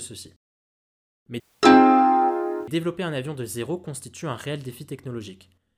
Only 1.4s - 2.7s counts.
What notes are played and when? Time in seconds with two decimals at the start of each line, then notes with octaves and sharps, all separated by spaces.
1.63 C4 D#4 F4 G#4 E6